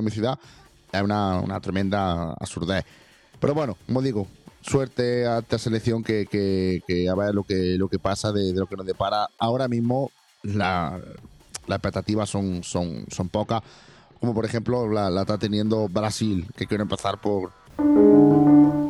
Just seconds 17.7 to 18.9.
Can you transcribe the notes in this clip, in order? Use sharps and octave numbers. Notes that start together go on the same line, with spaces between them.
D4
G#3
D3
D3
D4
D4